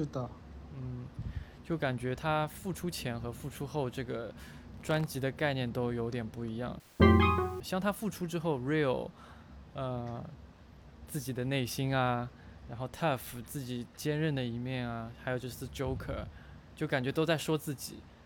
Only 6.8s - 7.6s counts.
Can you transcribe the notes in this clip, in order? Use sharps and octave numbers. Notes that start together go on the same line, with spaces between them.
F2 A2 F#3 G4 C6 B6
G#5 C6 C#6 D#6
F#4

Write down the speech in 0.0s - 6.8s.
是的，嗯，就感觉他付出前和付出后这个专辑的概念都有点不一样。